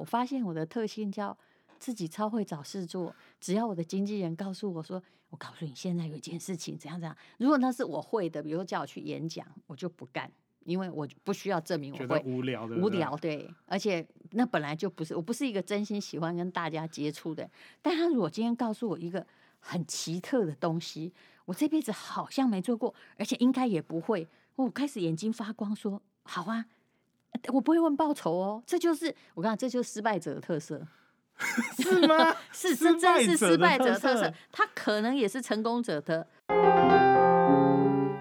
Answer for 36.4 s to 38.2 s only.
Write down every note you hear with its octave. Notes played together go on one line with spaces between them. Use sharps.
F3 G#4
G4
F4
C3
G4
F3
C#3
G3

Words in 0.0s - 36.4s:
我发现我的特性叫。自己超会找事做，只要我的经纪人告诉我说：“我告诉你，现在有一件事情怎样怎样。”如果那是我会的，比如说叫我去演讲，我就不干，因为我不需要证明我会。无聊的，无聊对，而且那本来就不是，我不是一个真心喜欢跟大家接触的。但他如果今天告诉我一个很奇特的东西，我这辈子好像没做过，而且应该也不会，我开始眼睛发光，说：“好啊，我不会问报酬哦。”这就是我刚才，这就是失败者的特色。是吗？是，这真是失败者的特色。他可能也是成功者的